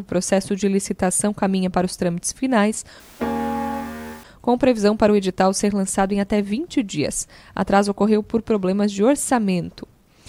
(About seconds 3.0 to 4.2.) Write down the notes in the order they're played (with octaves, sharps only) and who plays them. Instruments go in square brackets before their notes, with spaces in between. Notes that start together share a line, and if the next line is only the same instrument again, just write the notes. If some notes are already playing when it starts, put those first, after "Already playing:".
[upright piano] D#2 A#3 [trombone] C#4